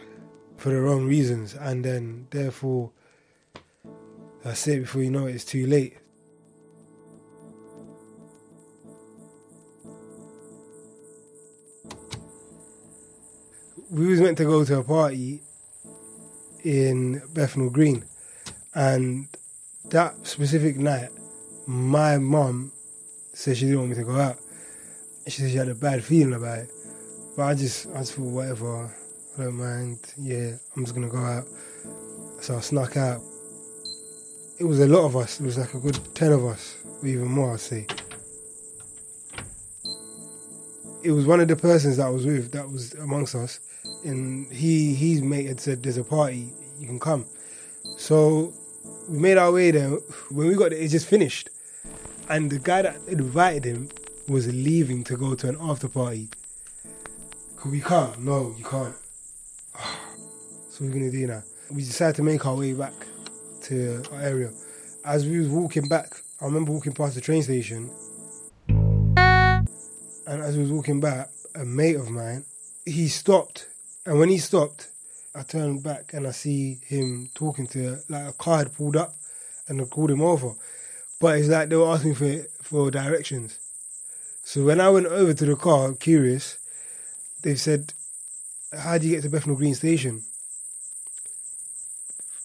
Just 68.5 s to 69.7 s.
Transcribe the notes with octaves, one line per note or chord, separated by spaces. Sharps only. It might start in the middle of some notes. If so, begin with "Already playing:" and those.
G#1
F#4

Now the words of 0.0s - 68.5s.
for the wrong reasons, and then therefore, that's say it. Before you know it, it's too late. We was meant to go to a party in Bethnal Green, and that specific night, my mum said she didn't want me to go out. She said she had a bad feeling about it. But I just, I just thought, whatever, I don't mind. Yeah, I'm just gonna go out. So I snuck out. It was a lot of us. It was like a good ten of us, or even more, I'd say. It was one of the persons that I was with that was amongst us, and he, his mate had said, "There's a party, you can come." So we made our way there. When we got there, it just finished, and the guy that invited him was leaving to go to an after party. We can't. No, you can't. So we're gonna do now. We decided to make our way back to our area. As we was walking back, I remember walking past the train station,